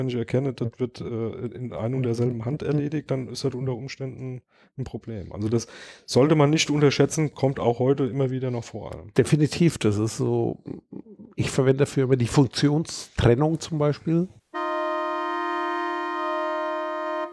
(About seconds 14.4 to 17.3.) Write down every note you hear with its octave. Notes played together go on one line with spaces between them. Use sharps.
D#4 F4 D#5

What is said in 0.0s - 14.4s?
Wenn ich erkenne, das wird äh, in ein und derselben Hand erledigt, dann ist das unter Umständen ein Problem. Also das sollte man nicht unterschätzen, kommt auch heute immer wieder noch vor. Definitiv, das ist so, ich verwende dafür immer die Funktionstrennung zum Beispiel.